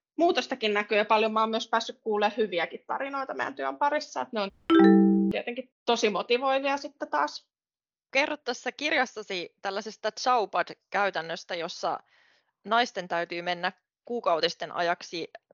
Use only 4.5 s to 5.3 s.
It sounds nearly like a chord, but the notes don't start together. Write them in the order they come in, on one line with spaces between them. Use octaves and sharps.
E4 G4 G3 A4